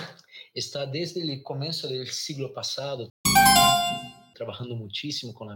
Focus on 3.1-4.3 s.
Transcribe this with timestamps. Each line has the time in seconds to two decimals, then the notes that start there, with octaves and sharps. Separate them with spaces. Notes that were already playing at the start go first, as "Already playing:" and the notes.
3.25 C#6
3.35 G5
3.46 C6
3.56 F5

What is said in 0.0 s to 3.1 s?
está desde el comienzo del siglo pasado